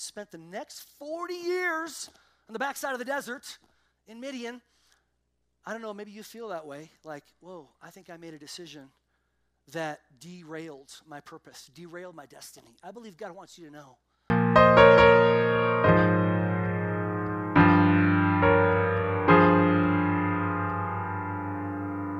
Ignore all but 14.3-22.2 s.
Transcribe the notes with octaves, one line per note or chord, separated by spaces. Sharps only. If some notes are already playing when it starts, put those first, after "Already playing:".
Already playing: A#2 F3
C5 D#5
A#4 C#5
A#4 C#5
G#2 F3 C5 D#5
G2 F3
A#4 C#5
G2 F3 G#4 C5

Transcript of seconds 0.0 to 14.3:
Spent the next 40 years on the backside of the desert in Midian. I don't know, maybe you feel that way. Like, whoa, I think I made a decision that derailed my purpose, derailed my destiny. I believe God wants you to know